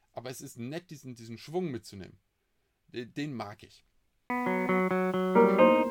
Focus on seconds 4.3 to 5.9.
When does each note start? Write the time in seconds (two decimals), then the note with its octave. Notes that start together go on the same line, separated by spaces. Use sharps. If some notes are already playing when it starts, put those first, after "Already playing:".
Already playing: B3
4.46 F#3
4.69 F#3
4.91 F#3
5.14 F#3
5.35 G3 A#4
5.59 D#4 C5